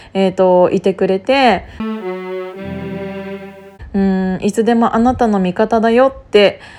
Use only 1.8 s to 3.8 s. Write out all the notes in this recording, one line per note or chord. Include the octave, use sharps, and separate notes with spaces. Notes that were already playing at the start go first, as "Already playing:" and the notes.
Already playing: A3
F#3
F2 C3 E3 G3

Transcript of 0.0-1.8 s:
えーといてくれて